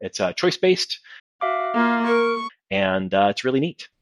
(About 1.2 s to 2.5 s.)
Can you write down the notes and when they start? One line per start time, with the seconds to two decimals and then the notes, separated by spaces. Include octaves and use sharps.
1.41 F#4 E5 F5 D6
1.74 A#3 F4
2.07 A#4 C#6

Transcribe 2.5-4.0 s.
and uh, it's really neat.